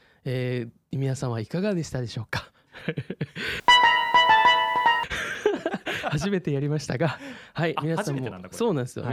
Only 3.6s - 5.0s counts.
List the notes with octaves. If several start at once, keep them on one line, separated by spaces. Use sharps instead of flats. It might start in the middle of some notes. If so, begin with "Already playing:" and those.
B5
A#5
B5
A5
B5
B5
A#5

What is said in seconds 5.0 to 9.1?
初めてやりましたが、はい、あ皆さんもそうなんですよ、はい。